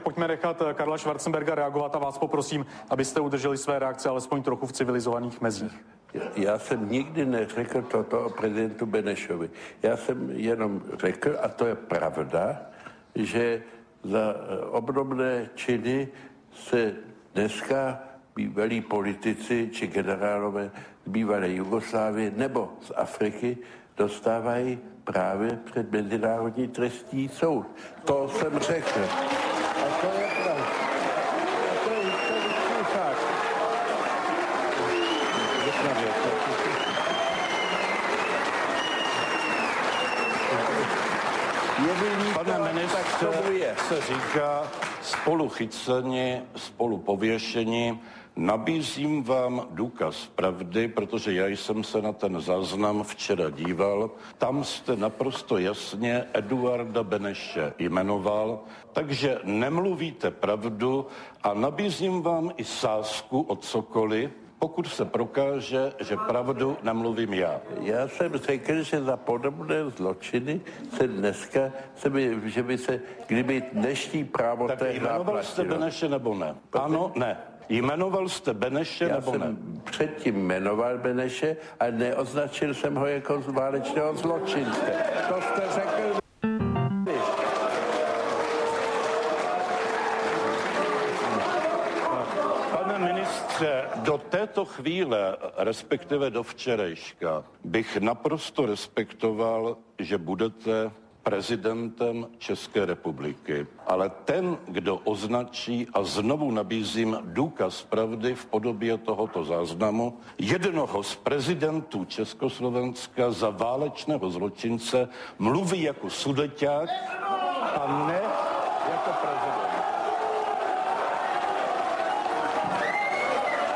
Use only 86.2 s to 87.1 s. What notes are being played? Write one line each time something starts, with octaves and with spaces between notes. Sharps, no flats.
A3
F2 B2 G3 A#3 G4
A2 C3 F3 G4 F5 A#5
G3